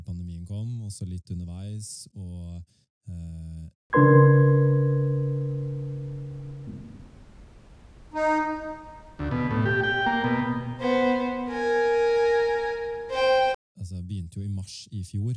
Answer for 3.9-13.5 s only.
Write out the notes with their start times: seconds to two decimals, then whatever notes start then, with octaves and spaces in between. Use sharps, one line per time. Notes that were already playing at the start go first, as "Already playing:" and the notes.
3.93 C#3 D4 A#4 B4 C6 G#6
8.14 D#4
9.19 D2
9.31 B2
9.51 A2
9.66 G4
9.83 G5
10.06 A#3
10.24 B2
10.80 B3 C5
11.48 A#4 G#5
13.10 C5 G5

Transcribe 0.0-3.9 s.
pandemien kom, og så litt underveis, og eh,